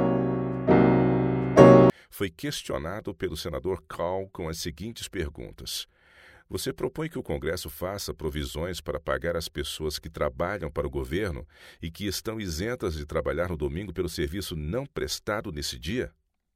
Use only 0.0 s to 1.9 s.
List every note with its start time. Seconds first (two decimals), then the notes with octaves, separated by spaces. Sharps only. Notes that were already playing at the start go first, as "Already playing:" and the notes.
Already playing: C2 C3 F#3 A#3 D#4 C#5
0.67 C2 C3 F#3 A#3 D#4
1.56 C2 C3 F#3 A#3 D#4 C#5